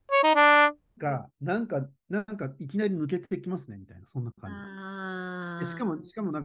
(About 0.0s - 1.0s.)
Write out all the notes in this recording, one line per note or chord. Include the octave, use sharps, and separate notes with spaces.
C#5
D#4
D4